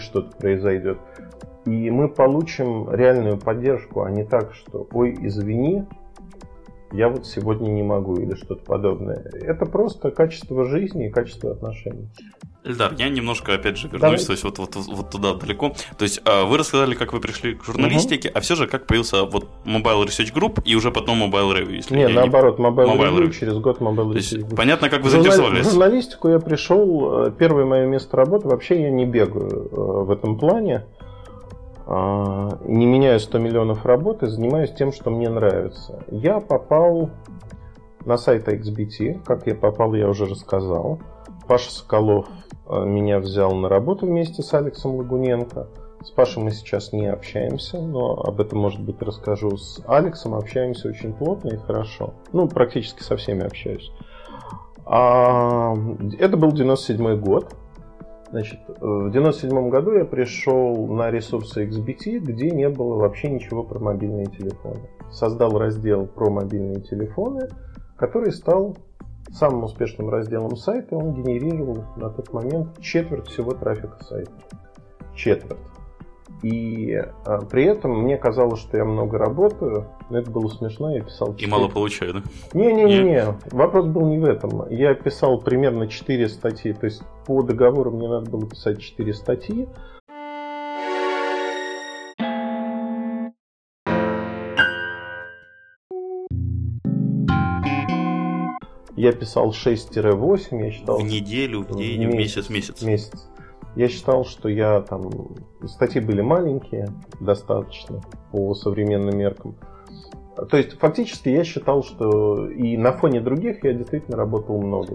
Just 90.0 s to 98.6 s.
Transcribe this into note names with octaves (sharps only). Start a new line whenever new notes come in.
D4
F#4 A#4 C#5
A#6
A3 A#3 C5 E5 G#5
F2 A2 F3
F#6 G6 F7
F#4
F2 A#2
C3 D#3 F#3 G#3 C4
F2 G#2 G5 C6 F6
G#2 C#3 C#4 D4 F#5 G5 C6
F3 B3 D#4